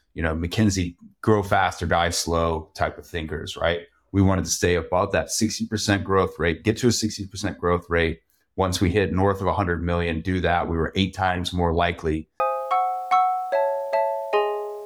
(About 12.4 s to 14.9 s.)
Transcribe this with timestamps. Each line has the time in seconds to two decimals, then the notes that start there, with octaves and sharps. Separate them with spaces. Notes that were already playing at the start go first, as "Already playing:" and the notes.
Already playing: C5 E5 G#5 D#6
12.71 F#5 C#6 E6
13.11 F#5 C#6 E6
13.52 C#5 E5 A5
13.93 C#5 E5 A5
14.33 G#4 D#5 G#5 C6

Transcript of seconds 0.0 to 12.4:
you know McKinsey grow fast or die slow type of thinkers, right? We wanted to stay above that 60% growth rate, get to a 60% growth rate. Once we hit north of 100 million, do that, we were eight times more likely